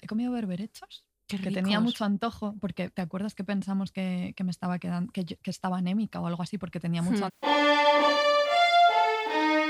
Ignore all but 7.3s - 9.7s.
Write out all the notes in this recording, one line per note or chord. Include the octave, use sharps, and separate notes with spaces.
D4
D5
F5
A4
D#4